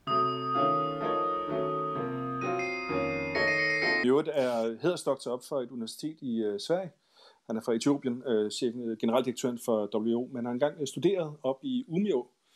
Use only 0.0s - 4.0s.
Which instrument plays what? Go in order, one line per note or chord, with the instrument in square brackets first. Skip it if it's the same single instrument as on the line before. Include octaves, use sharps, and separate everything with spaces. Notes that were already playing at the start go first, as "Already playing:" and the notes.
[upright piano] C3 F#3 A3 [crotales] D#6
[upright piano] D#3 A3 C#4 F4
F3 A3 D#4 A#4 C#5
D#3 F#3 A3 C#4
C3 F3 A#3
[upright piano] F#3 C4 F4 [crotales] D#7
[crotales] C7 D#7
[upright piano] F2 D#3 A#3 C#4
[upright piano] D#3 A3 D#4 A4 C#5 [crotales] A#6 C#7
[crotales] C7 D#7
A#6 C#7
C7 D#7
[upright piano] F3 C4 D#4 A4 [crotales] A#6 C#7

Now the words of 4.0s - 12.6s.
i øvrigt er hedersdoktor op for et universitet i øh, Sverige. Han er fra Etiopien, øh, chefen, øh, generaldirektøren for WHO, men han har engang øh, studeret op i Umeå,